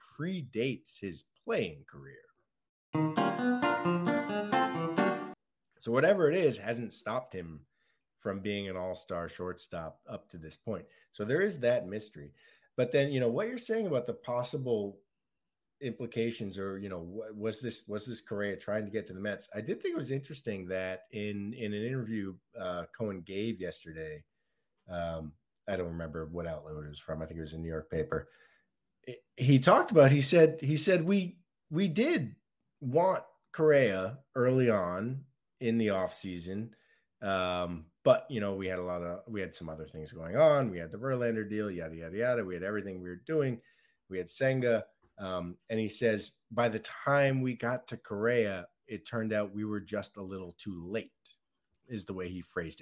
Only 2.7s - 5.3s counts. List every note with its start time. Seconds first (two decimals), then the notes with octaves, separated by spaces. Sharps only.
2.95 D#3
3.17 G3 A#3 C#4 F4
3.39 B3
3.62 D4 F4 A#4
3.85 F3
4.07 A#3 D4
4.29 G#3
4.52 C4 F4 A4
4.75 E3
4.98 G3 A#3 D4 F#4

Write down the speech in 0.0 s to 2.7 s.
predates his playing career.